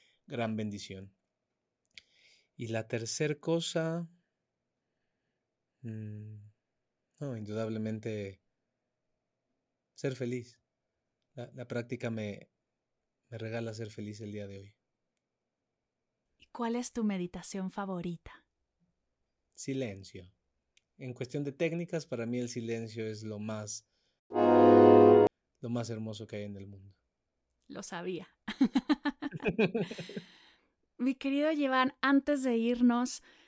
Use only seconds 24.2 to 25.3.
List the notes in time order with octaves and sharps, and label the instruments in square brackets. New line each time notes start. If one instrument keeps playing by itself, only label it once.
[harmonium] G#2 B3 D#4 F4 F#4 G#4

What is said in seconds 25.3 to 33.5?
lo más hermoso que hay en el mundo. Lo sabía. Mi querido Iván, antes de irnos